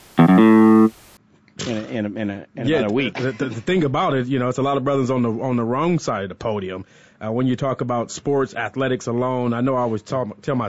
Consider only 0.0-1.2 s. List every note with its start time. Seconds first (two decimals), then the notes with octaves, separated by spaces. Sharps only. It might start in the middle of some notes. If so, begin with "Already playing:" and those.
0.19 E2
0.28 F#2
0.38 A2